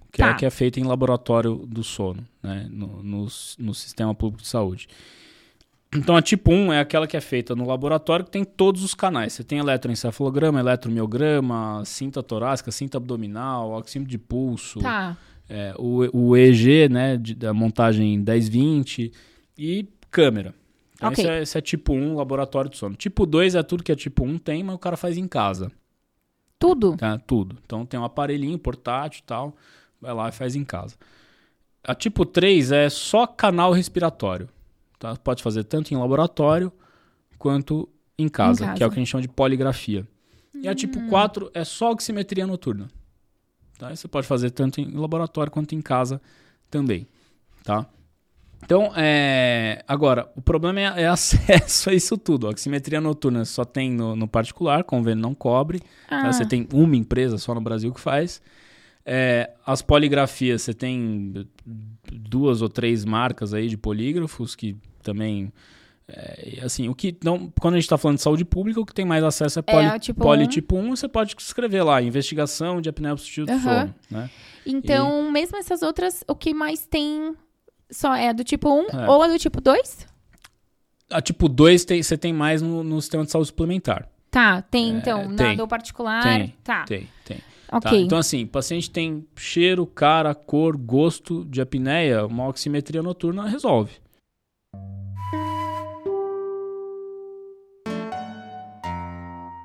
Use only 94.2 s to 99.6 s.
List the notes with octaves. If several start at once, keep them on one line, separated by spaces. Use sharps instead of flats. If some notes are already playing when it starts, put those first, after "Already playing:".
G2
B5
D#4
G4
F3 A3 C#4 D4
G#2 F#5
F2 A#5